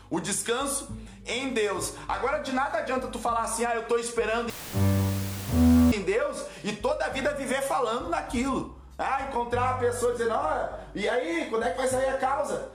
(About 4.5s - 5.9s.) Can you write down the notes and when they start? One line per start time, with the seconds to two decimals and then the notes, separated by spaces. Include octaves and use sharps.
4.73 G2
5.50 E2